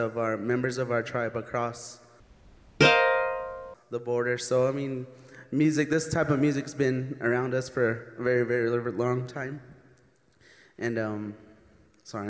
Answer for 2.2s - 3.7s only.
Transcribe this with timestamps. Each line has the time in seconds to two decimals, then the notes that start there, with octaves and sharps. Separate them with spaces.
2.81 A#4 C5 D#5 F5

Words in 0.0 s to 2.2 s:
of our members of our tribe across